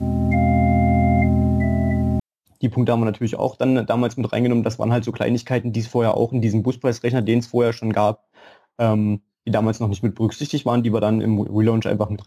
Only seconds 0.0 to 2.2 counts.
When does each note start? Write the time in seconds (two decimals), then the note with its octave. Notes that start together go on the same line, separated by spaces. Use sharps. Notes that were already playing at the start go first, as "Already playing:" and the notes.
Already playing: E2 B2 G#3 C4
0.32 F5
1.60 E5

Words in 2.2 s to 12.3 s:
Die Punkte haben wir natürlich auch dann damals mit reingenommen. Das waren halt so Kleinigkeiten, die es vorher auch in diesem Buspreisrechner, den es vorher schon gab, ähm, die damals noch nicht mit berücksichtigt waren, die wir dann im Relaunch einfach mit